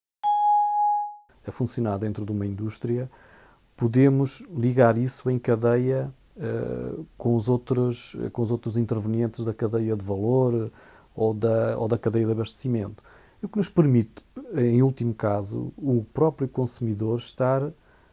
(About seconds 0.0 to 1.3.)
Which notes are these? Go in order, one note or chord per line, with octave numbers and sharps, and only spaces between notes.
G#5